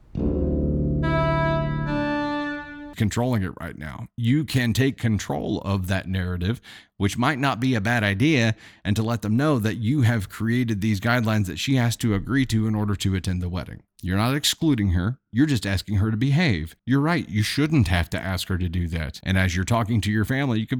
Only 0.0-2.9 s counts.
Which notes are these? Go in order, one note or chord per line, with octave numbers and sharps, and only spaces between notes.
D1 A1 D2
E4
D4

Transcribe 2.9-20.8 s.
controlling it right now. You can take control of that narrative, which might not be a bad idea, and to let them know that you have created these guidelines that she has to agree to in order to attend the wedding. You're not excluding her. You're just asking her to behave. You're right. You shouldn't have to ask her to do that. And as you're talking to your family, you could